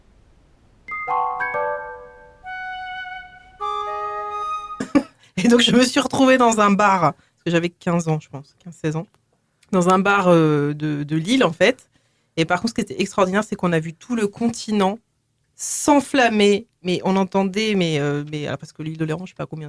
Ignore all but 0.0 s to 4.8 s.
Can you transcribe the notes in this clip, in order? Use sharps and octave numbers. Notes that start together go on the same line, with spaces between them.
D#6 C7
B4 F#5 G5 A5 C6 C#6
B5 G6 G#6 C#7
B4 D5 A5 D6 G6
F#5
G#4 D6
D#5
D#6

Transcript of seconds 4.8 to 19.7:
Et donc je me suis retrouvée dans un bar, parce que j'avais 15 ans, je pense, 15-16 ans, dans un bar euh, de, de Lille, en fait. Et par contre, ce qui était extraordinaire, c'est qu'on a vu tout le continent s'enflammer. Mais on entendait, mais, euh, mais alors, parce que l'île d'Oléron, je sais pas combien